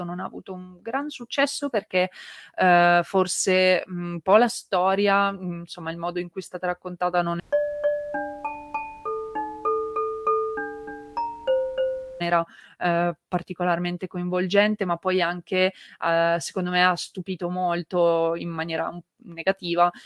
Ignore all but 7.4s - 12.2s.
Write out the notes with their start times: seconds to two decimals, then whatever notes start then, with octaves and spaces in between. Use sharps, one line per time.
7.52 D5
7.84 D5
8.14 D4
8.45 A5
8.74 A5
9.05 A4
9.35 D#4
9.65 A4
9.96 A4
10.27 A4
10.57 D4
10.88 D4
11.17 A#5
11.47 C5
11.78 C5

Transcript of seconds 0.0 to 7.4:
non ha avuto un gran successo perché eh, forse un po' la storia, insomma il modo in cui è stata raccontata non